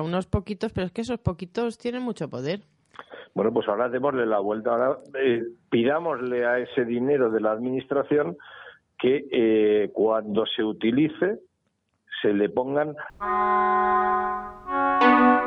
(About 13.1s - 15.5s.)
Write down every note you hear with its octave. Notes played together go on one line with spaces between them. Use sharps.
G#3 F#4
C#4 F#4
B3 D4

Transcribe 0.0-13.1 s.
unos poquitos, pero es que esos poquitos tienen mucho poder. Bueno, pues ahora démosle la vuelta, ahora eh, pidámosle a ese dinero de la administración que eh, cuando se utilice se le pongan